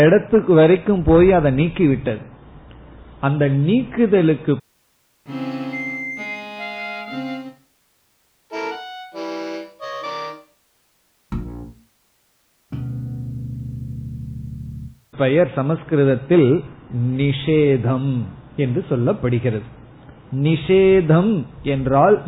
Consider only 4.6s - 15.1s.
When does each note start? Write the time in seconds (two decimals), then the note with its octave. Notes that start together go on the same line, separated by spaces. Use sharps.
5.26 C#3 E3 C4
5.72 C7
6.17 G#3
6.59 F5
7.10 C#3 C4
8.53 E4 A4 A#4
8.71 F#5
9.14 E3 G3
9.82 C#5 D#5
10.03 D#3 D5
11.32 A#1
12.72 D1 B2 B3 C#4